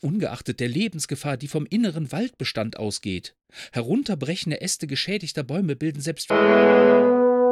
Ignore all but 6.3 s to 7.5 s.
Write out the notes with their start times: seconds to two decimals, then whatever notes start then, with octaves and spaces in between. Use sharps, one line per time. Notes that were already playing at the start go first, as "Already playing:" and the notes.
Already playing: A2 E3 G#3
6.43 B3